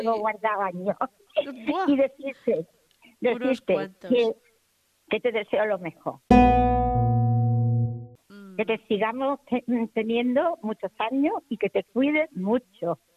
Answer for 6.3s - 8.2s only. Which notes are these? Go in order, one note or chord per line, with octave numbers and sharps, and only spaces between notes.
A#1 B3
A#2